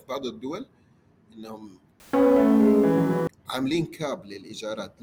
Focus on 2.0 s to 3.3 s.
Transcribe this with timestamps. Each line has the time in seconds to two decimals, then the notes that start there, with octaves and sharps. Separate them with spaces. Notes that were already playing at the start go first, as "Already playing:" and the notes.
2.13 B3 C#4
2.36 A3
2.60 G#3
2.83 E3
2.97 F#3
3.10 E3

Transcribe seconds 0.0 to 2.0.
في بعض الدول إنهم